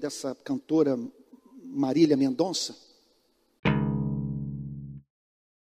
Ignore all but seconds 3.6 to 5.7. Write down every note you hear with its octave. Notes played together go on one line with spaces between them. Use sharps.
C#2 D#3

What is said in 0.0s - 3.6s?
dessa cantora Marília Mendonça,